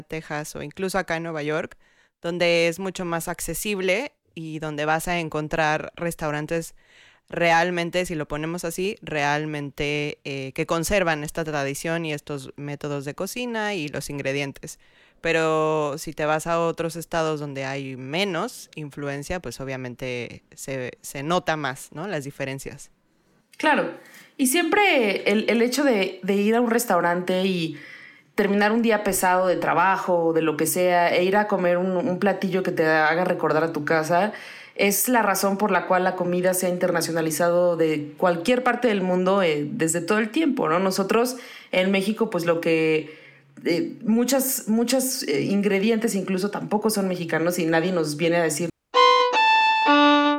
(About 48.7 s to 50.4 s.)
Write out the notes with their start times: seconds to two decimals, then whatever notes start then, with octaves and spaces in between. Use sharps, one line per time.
48.94 B4 C6
49.33 A5
49.85 D4